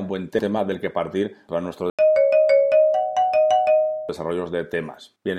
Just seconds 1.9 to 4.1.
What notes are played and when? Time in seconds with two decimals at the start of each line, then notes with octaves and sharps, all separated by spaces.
1.99 D#5
2.16 C#5
2.32 D#5
2.49 C#5
2.72 D#5
2.94 F#5
3.17 F#5
3.33 D#5
3.51 F#5
3.67 D#5